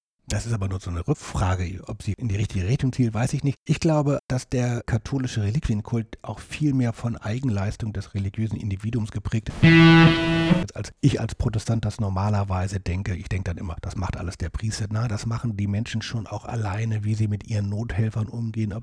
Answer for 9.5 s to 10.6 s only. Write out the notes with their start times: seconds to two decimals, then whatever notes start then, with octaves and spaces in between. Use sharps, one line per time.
9.63 E3
10.07 E3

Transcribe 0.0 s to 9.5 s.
das ist aber nur so eine Rückfrage, ob sie in die richtige Richtung zielt, weiß ich nicht. Ich glaube, dass der katholische Reliquienkult auch viel mehr von Eigenleistung des religiösen Individuums geprägt